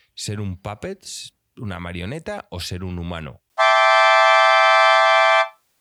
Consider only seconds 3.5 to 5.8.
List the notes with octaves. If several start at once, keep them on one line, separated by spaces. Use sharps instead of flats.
E5 G5 A5 C6 D6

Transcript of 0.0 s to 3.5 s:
ser un puppet, una marioneta o ser un humano.